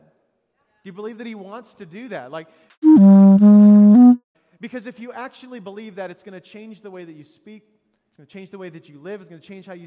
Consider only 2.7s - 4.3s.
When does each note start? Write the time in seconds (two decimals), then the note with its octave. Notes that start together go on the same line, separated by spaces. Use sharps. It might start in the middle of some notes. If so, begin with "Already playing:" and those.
2.84 D#4
2.97 G3
3.40 G#3
3.95 B3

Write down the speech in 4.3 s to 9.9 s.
because if you actually believe that, it's going to change the way that you speak, it's going to change the way that you live, it's going to change how you